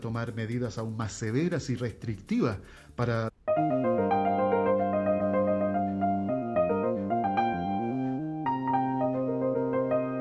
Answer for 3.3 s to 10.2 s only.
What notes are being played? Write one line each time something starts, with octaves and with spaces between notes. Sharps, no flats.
D#5
D#3 F5
C3 D#5
A#2 C5
G2 A#4
G2 G5
F5
C5
A#4
C5
F5
D#5
D#5
G2 D#5
C5
D#5
D#5
F5
F5
C3 D#5
A#2
F2 D#5
G2 A#4
A#2 C5
G2
A#2 F5
G2 G5
A#2 G5
F2
G2
A#2
C3
D#3
C3 A#5
A#5
G5
D#5
C5
A#4
C5
C3 A#4
C5
D#5